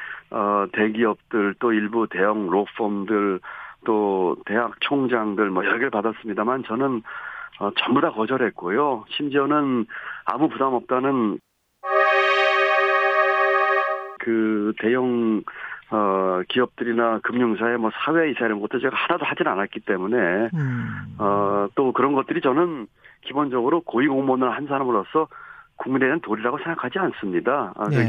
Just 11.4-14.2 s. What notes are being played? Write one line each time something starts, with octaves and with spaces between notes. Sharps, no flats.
G4 C#5 D#5